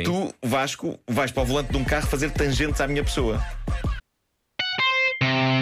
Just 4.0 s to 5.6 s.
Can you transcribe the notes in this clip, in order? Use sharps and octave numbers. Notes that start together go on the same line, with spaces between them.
F#5
C5
C3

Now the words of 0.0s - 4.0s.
tu, Vasco, vais para o volante de um carro fazer tangentes à minha pessoa.